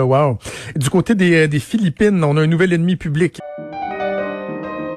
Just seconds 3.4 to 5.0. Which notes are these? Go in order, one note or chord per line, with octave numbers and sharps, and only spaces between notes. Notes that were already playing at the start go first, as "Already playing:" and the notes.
Already playing: D5 F#5
D#3
G5
F#5
G3 D#5
D5 F#5
D4 C5 D#5
D#3
C5 D#5
D#3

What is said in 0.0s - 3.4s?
Wow. Du côté des, euh, des Philippines, on a un nouvel ennemi public.